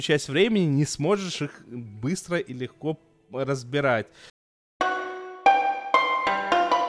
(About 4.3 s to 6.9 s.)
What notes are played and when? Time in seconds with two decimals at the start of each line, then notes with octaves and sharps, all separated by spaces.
4.81 F#4
5.46 G5
5.94 C6
6.27 G3
6.52 F4
6.71 B5